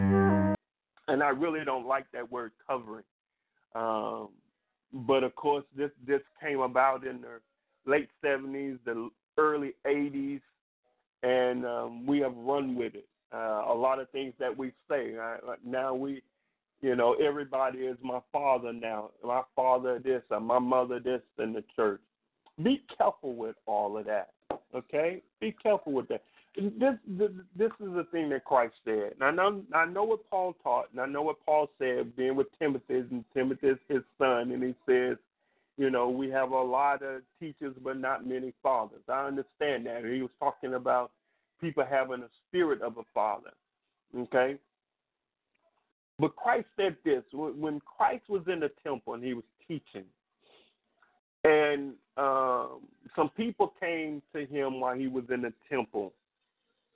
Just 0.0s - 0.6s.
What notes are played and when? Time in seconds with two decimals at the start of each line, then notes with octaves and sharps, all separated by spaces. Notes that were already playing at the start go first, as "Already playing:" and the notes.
Already playing: G2
0.09 G4
0.29 D#4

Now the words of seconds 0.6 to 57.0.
And I really don't like that word covering. Um, but of course, this this came about in the late 70s, the early 80s, and um, we have run with it. Uh, a lot of things that we say now we, you know, everybody is my father now. My father this, and my mother this in the church. Be careful with all of that. Okay, be careful with that. This this, this is the thing that Christ said. And I know I know what Paul taught, and I know what Paul said, being with Timothy, and Timothy is his son, and he says, you know, we have a lot of teachers, but not many fathers. I understand that. He was talking about people having a spirit of a father. Okay? But Christ said this when Christ was in the temple and he was teaching, and um, some people came to him while he was in the temple,